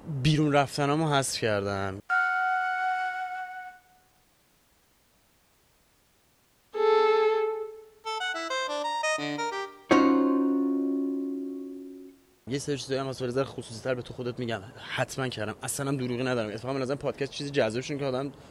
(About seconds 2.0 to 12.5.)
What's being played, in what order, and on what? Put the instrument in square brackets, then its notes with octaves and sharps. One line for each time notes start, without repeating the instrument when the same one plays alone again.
[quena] F#5 [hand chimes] F6
[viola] G#4 A4
[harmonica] A4
F#5
E4
C5
D4
A#5
D#5
D3
A#4
G4
[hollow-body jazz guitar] C#4 D#4 F4 F#4 C5 C#5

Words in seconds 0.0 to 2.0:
بیرون رفتنامو حذف کردم.